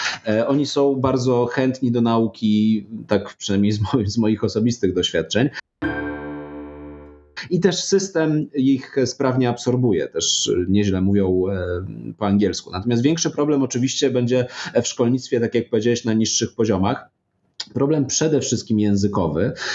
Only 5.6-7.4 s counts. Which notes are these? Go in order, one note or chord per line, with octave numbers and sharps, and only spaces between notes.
D2 G6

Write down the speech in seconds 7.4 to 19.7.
i też system ich sprawnie absorbuje, też nieźle mówią e, po angielsku. Natomiast większy problem oczywiście będzie w szkolnictwie, tak jak powiedziałeś, na niższych poziomach Problem przede wszystkim językowy,